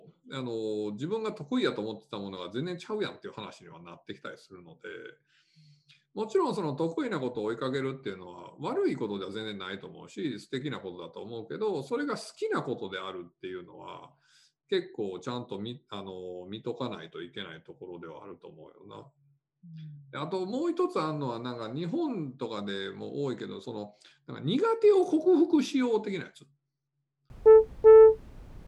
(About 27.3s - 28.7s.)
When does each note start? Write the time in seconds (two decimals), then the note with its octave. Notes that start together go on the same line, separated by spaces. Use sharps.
27.46 A4
27.85 A4